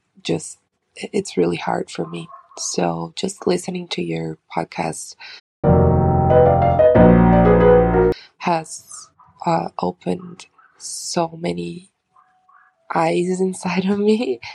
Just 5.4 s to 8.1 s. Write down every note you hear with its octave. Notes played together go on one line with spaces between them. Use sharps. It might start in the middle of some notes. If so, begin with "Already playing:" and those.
F1 D#2 D#3 F#3 A#4 D5
B4 D#5
D5 F5
D5 F5
B4 D#5
A#1 A#2 F#3 B4 D#5
D5
G#4 B4
G#4 B4
F#4 A#4